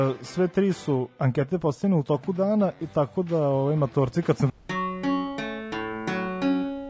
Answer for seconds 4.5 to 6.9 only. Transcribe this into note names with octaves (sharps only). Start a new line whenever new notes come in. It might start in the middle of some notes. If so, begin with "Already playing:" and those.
F#3
C#4
A3
A2
F#3
C#4